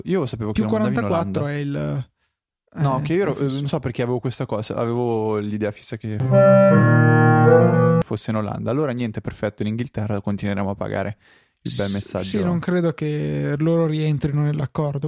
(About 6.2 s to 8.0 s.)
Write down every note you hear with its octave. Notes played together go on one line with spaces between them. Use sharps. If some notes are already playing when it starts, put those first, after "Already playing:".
Already playing: C3
G3
A#2 D#3
E3
F3
E3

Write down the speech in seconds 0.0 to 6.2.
Io sapevo Più che non 44 è il. No, eh, che io ero, non so perché avevo questa cosa, avevo l'idea fissa che